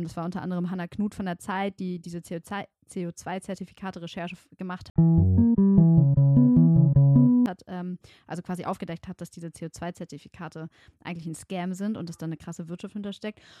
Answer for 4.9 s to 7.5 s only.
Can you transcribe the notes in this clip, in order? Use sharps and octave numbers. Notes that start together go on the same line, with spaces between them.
E3
F#2
A#3
G3
E3
C#3
C#3
B3
E3
C#3
C#3
B3